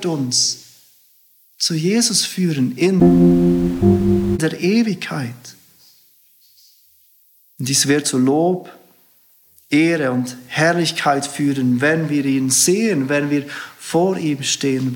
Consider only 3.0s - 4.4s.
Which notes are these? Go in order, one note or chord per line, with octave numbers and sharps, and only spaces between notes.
F3 C4 F4
G2 G3 F4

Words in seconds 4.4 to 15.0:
der Ewigkeit. Und dies wird zu Lob, Ehre und Herrlichkeit führen, wenn wir ihn sehen, wenn wir vor ihm stehen